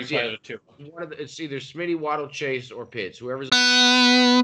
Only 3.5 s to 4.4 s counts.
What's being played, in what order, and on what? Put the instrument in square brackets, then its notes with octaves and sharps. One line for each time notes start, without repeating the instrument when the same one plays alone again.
[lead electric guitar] B3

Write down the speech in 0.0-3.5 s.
It's- yeah. played it too. One of the, it's either Smitty, Waddle, Chase, or Pitts. Whoever's